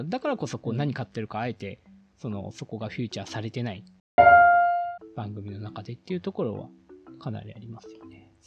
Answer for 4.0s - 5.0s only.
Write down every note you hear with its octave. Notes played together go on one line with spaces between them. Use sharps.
F5